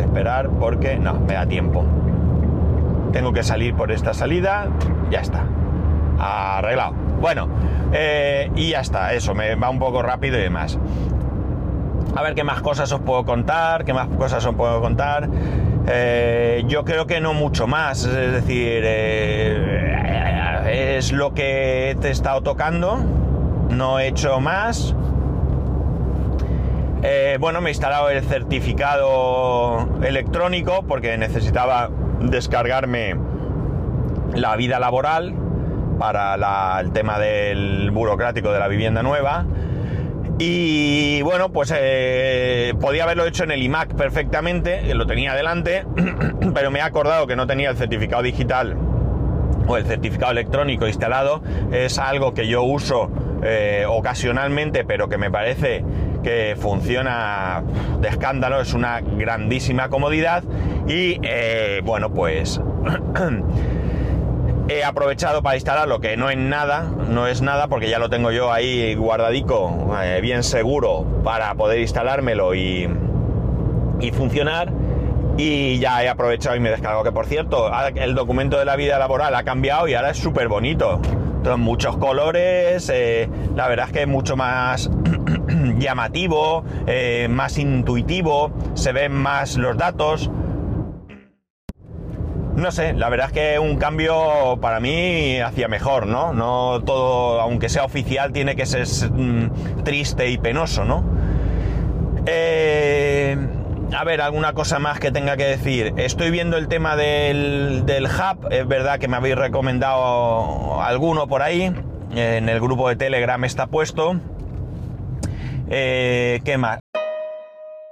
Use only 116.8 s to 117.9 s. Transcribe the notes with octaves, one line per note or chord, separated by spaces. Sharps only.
D#5 B5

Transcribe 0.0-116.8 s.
Esperar porque no, me da tiempo. Tengo que salir por esta salida. Ya está. Arreglado. Bueno, eh, y ya está. Eso, me va un poco rápido y demás. A ver qué más cosas os puedo contar, qué más cosas os puedo contar. Eh, yo creo que no mucho más. Es decir, eh, es lo que te he estado tocando no he hecho más. Eh, bueno, me he instalado el certificado electrónico porque necesitaba descargarme la vida laboral para el tema del burocrático de la vivienda nueva. Y bueno, pues eh, podía haberlo hecho en el iMac perfectamente, lo tenía delante, pero me he acordado que no tenía el certificado digital o el certificado electrónico instalado. Es algo que yo uso eh, ocasionalmente, pero que me parece que funciona de escándalo, es una grandísima comodidad y eh, bueno, pues he aprovechado para instalarlo, que no es nada, no es nada porque ya lo tengo yo ahí guardadico, eh, bien seguro para poder instalármelo y, y funcionar y ya he aprovechado y me descargo que por cierto el documento de la vida laboral ha cambiado y ahora es súper bonito muchos colores, eh, la verdad es que es mucho más llamativo, eh, más intuitivo, se ven más los datos. No sé, la verdad es que un cambio para mí hacia mejor, ¿no? No todo, aunque sea oficial, tiene que ser mm, triste y penoso, ¿no? Eh, a ver, alguna cosa más que tenga que decir. Estoy viendo el tema del, hub. Es verdad que me habéis recomendado alguno por ahí. En el grupo de Telegram está puesto. Eh, ¿Qué más?